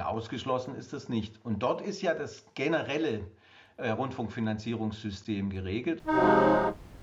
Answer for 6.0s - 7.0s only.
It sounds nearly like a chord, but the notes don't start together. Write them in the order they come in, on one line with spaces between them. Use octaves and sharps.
D#4 C3 F#3 F3 G#3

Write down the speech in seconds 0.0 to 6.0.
Ausgeschlossen ist das nicht. Und dort ist ja das generelle äh, Rundfunkfinanzierungssystem geregelt.